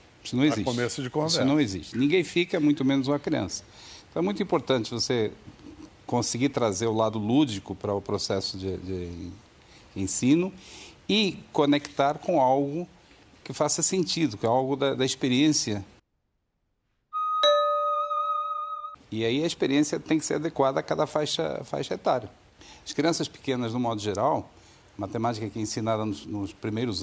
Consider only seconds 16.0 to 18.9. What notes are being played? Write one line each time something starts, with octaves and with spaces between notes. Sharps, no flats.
D#6
D5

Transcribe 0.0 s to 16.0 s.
Isso não existe. começo de conversa. Isso não existe. Ninguém fica, muito menos uma criança. Então é muito importante você conseguir trazer o lado lúdico para o processo de, de ensino e conectar com algo que faça sentido, que é algo da, da, experiência.